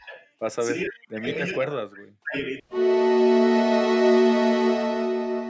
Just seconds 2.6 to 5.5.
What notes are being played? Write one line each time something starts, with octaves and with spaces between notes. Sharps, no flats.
A#3 F#4 A4 D#5 E5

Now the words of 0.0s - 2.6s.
Vas a ver. Sí, de mí te acuerdas, güey.